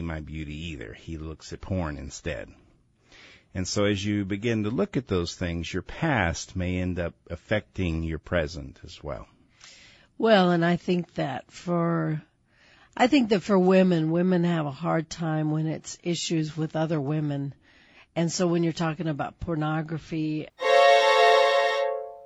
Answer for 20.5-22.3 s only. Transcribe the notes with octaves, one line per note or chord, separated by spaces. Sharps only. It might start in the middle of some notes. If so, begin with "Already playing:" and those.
A4 C5 C#5 F5 A#6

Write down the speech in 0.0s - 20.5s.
my beauty either. He looks at porn instead. And so as you begin to look at those things, your past may end up affecting your present as well. Well, and I think that for I think that for women, women have a hard time when it's issues with other women. And so when you're talking about pornography